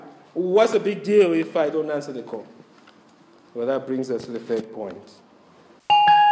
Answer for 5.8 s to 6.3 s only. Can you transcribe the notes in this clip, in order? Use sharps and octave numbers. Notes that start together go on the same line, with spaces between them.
G#5 F7
G#5 G#6